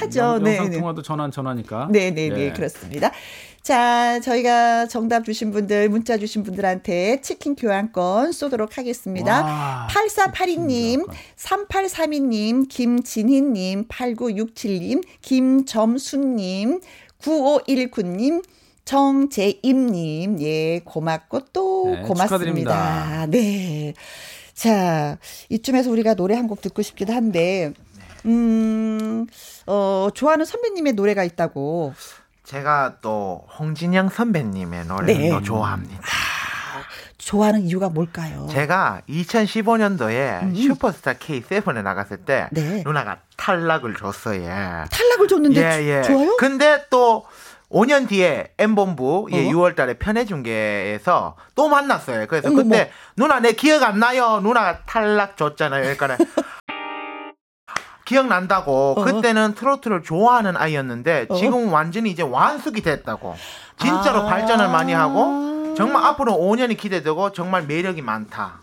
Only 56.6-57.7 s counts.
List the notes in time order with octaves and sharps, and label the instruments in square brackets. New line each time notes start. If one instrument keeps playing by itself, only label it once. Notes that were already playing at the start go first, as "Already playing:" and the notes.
[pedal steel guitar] D4 D#4 G4 G#4 A#4